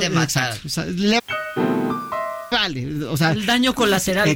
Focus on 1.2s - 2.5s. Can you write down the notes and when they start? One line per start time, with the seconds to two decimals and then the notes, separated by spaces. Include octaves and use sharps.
1.28 D#5 D#6 F#6 C#7 E7 G7
1.56 B2 D#3 F3 G3 A3 C4
1.90 D6
2.12 D#5 E5 C6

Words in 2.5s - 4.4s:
vale, o sea, El daño colateral